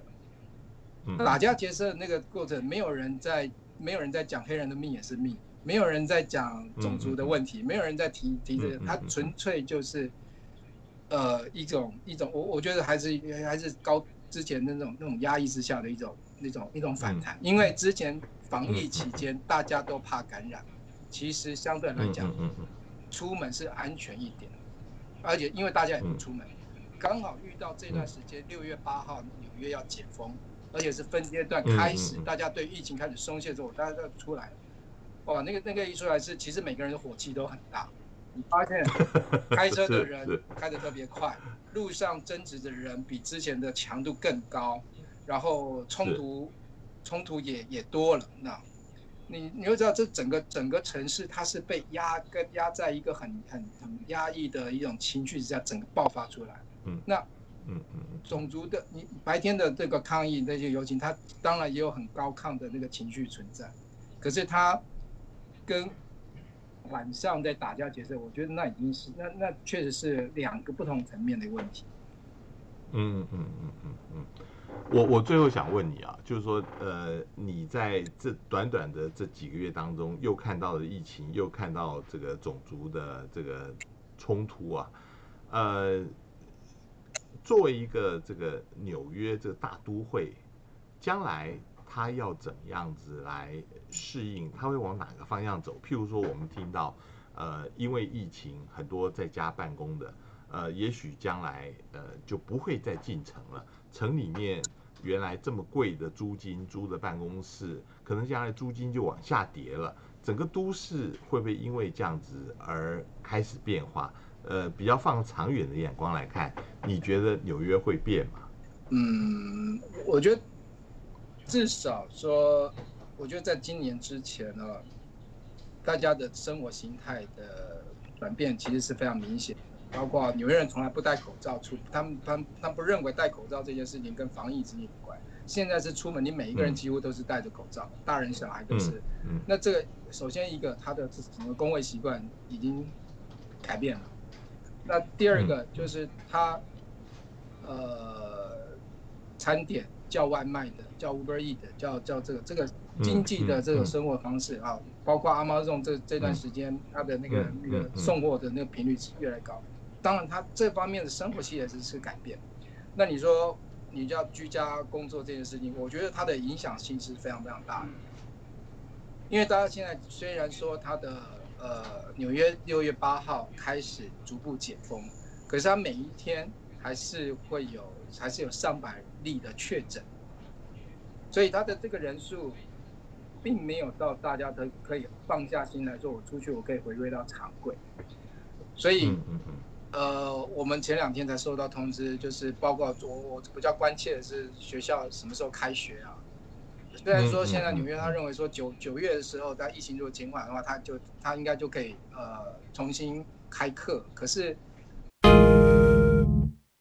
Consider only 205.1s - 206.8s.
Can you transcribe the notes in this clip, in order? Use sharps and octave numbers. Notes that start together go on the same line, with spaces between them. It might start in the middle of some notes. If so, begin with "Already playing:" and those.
A1 D2 E3 G#3 F4 G#4 A#4 D#5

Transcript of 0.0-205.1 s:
的，打家劫舍那个过程，没有人在没有人在讲黑人的命也是命。没有人在讲种族的问题，没有人在提提这个，他纯粹就是，呃，一种一种，我我觉得还是还是高之前的那种那种压抑之下的一种那种一种反弹，因为之前防疫期间大家都怕感染，其实相对来讲，出门是安全一点，而且因为大家也不出门，刚好遇到这段时间，六月八号纽约要解封，而且是分阶段开始，大家对疫情开始松懈之后，大家都出来了。哇，那个那个一出来是，其实每个人的火气都很大。你发现开车的人开得特别快，路上争执的人比之前的强度更高，然后冲突冲突也也多了。那，你你会知道，这整个整个城市它是被压跟压在一个很很很压抑的一种情绪之下，整个爆发出来。嗯，那嗯嗯种族的你白天的这个抗议那些游行，它当然也有很高亢的那个情绪存在，可是它。跟晚上在打架角色，我觉得那已经是那那确实是两个不同层面的问题。嗯嗯嗯嗯嗯，我我最后想问你啊，就是说呃，你在这短短的这几个月当中，又看到了疫情，又看到这个种族的这个冲突啊，呃，作为一个这个纽约这个大都会，将来。他要怎么样子来适应？他会往哪个方向走？譬如说，我们听到，呃，因为疫情，很多在家办公的，呃，也许将来，呃，就不会再进城了。城里面原来这么贵的租金租的办公室，可能将来租金就往下跌了。整个都市会不会因为这样子而开始变化？呃，比较放长远的眼光来看，你觉得纽约会变吗？嗯，我觉得。至少说，我觉得在今年之前呢，大家的生活形态的转变其实是非常明显的。包括纽约人从来不戴口罩出，他们他们他们不认为戴口罩这件事情跟防疫之间有关。现在是出门，你每一个人几乎都是戴着口罩，大人小孩都是。嗯那这个首先一个，他的整个工位习惯已经改变了。那第二个就是他，呃，餐点。叫外卖的，叫 Uber E 的，叫叫这个这个 经济的这种生活方式啊，包括阿猫这种这这段时间，它的那个那个送货的那个频率是越来越高。当然，他这方面的生活系也是是改变。那你说你叫居家工作这件事情，我觉得它的影响性是非常非常大的。因为大家现在虽然说它的呃纽约六月八号开始逐步解封，可是它每一天。还是会有，还是有上百例的确诊，所以他的这个人数，并没有到大家都可以放下心来说，我出去我可以回归到常规。所以，呃，我们前两天才收到通知，就是包括我我比较关切的是学校什么时候开学啊？虽然说现在纽约他认为说九九月的时候，在疫情如果减缓的话，他就他应该就可以呃重新开课，可是